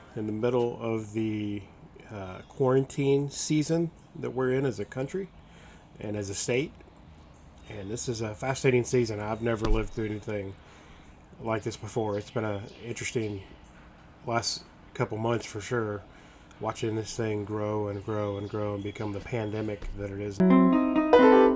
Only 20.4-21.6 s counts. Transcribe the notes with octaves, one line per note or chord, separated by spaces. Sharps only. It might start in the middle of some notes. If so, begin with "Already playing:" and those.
Already playing: F#3 E4
C4
D#4
D#4
B4
C4 A4
G4